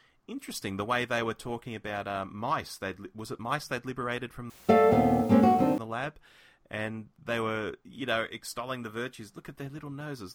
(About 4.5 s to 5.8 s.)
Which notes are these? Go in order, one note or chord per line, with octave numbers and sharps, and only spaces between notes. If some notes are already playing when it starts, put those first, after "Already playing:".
A3 A4 D5 E5 F5
D#2 A#2 B3 C4 F5
G#3 A#3 C4 C#4
A#3 F#4
D#3 C4 D4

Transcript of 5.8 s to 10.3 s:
the lab, and they were, you know, extolling the virtues. Look at their little noses.